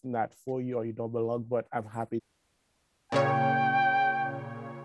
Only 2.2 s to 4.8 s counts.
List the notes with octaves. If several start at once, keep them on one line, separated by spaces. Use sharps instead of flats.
A#2 C#3 C#5 G5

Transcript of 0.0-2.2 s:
not for you or you don't belong but i'm happy